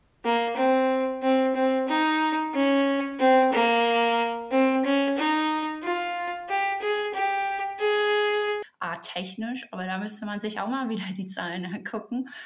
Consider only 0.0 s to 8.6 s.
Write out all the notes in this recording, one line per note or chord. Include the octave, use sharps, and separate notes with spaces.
A#3
C4
C4
C4
D#4
C#4
C4
A#3
C4
C#4
D#4
F4
G4
G#4
G4
G#4